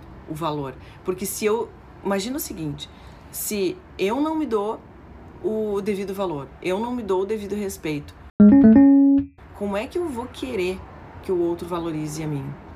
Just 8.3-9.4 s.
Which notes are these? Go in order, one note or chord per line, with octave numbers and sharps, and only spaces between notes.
G#3
C#4
A3
C#4